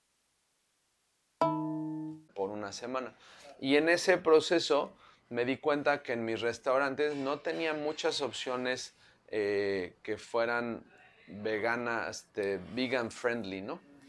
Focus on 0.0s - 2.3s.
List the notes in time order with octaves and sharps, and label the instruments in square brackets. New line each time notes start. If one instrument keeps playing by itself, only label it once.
[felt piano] D#3 D#4 A5 [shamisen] E4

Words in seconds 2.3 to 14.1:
por una semana. Y en ese proceso me di cuenta que en mis restaurantes no tenía muchas opciones eh, que fueran vegana, este, vegan friendly, ¿no?